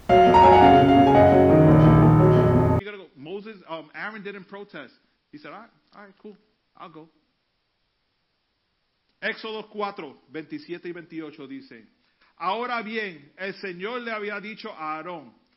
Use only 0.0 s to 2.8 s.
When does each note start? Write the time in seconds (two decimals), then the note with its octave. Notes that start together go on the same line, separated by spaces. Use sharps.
0.09 F#3 F5
0.26 F2
0.34 A#5
0.43 F#3 G#5
0.53 F#5
0.62 C#3 F5
0.79 C#3
0.88 F5
0.96 C#3
1.07 G#5
1.14 F#2 D#5 F#5
1.32 F#3
1.49 D#3
1.67 A#1
1.84 A#1
2.02 A#1
2.19 F#3
2.36 F2
2.54 F2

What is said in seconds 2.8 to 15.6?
You're going to go. Moses, um, Aaron didn't protest. He said, right, all right, cool, I'll go. Éxodo 4, 27 y 28 dice, ahora bien, el Señor le había dicho a Aarón,